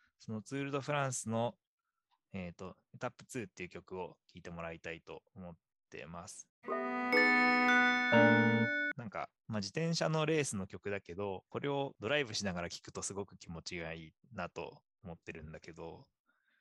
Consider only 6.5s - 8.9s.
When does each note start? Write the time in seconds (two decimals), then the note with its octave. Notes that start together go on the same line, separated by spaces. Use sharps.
6.68 B3 G4 A4 E5
7.13 D#4 G#4 B4 A6 C#7
7.68 F#6
8.12 A#2 A3 D4 A#4 D5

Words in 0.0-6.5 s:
そのツール・ド・フランスの、えーと、エタップ2っていう曲を聴いてもらいたいと思っ てます。